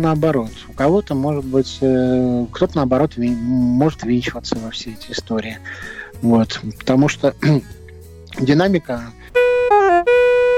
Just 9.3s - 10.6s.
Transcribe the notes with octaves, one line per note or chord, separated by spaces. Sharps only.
B4
G#4
G4
F4
B4